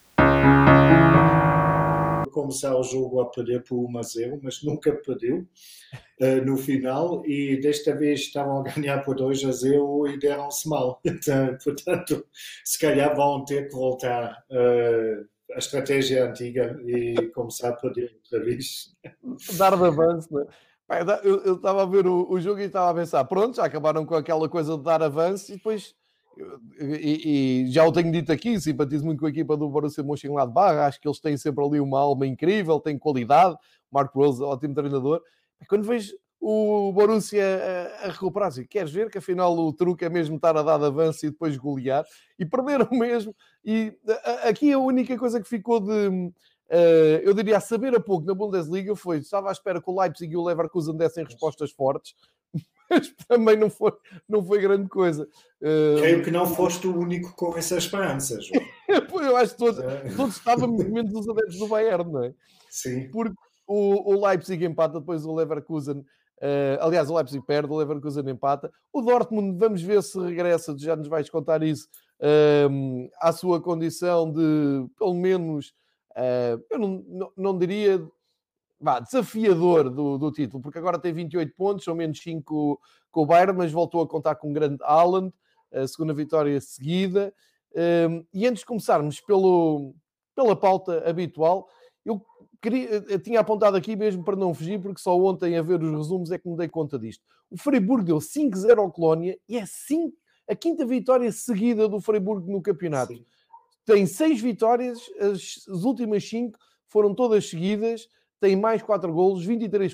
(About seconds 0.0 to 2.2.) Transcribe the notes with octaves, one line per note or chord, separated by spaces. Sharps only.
C#2
C#3
C#2
E3
G#1